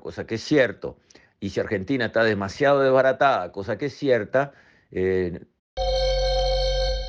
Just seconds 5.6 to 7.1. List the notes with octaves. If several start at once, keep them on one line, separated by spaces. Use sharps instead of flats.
F#1 C5 F#5